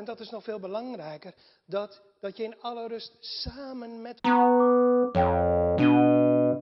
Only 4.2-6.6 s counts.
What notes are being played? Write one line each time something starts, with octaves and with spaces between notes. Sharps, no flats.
B3 A#5 C#6
D6
F2 C#5 F5 G5
B2 D4 D#7 G7